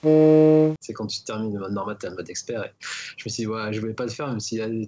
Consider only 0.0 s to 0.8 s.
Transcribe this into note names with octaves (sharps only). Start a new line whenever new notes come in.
D#3